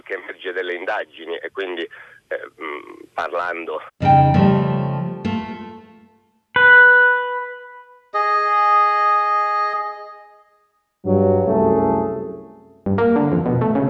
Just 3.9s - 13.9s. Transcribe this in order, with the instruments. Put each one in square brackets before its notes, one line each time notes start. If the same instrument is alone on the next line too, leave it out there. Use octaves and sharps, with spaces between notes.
[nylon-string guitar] F2 C#3 D#4 G5
C#3 F3 G3 A3
A3 F4
[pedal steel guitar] B4
[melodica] G#4 D#5
[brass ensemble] G2 F#3
C2 F#2 A3 G#4 A4
[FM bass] G2
A#3
D3
F2
B2
A3
C#3